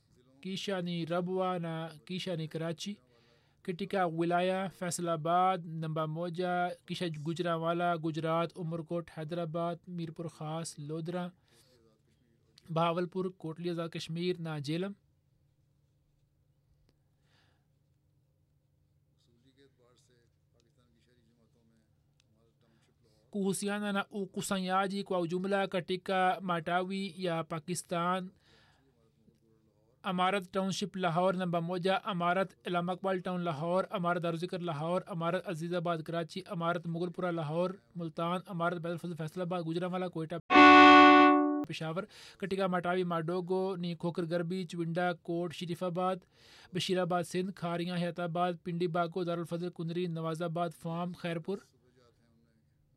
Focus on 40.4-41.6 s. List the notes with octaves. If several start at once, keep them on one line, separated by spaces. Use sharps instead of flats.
D4 F#4